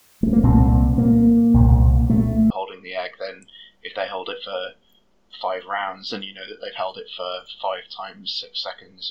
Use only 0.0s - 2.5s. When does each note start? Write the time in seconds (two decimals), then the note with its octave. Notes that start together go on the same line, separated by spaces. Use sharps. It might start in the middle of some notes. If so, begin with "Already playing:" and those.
0.23 A3
0.33 A#3
0.43 C2 A#2 C4
0.98 A#3
1.54 C2 A#2
2.10 A3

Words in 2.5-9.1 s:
holding the egg, then if they hold it for five rounds, then you know that they've held it for five times six seconds